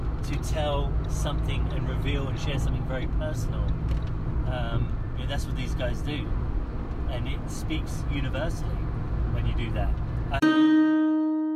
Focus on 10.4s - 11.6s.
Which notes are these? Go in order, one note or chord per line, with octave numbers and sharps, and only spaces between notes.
D#4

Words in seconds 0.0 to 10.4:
to tell something and reveal and share something very personal. Um, that's what these guys do and it speaks universally when you do that. I